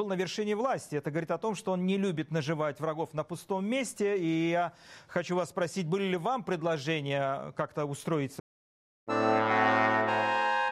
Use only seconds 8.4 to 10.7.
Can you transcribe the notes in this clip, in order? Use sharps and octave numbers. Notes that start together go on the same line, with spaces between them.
A2 C4 D4 E6
C4 F#4
C5 G#5 A#5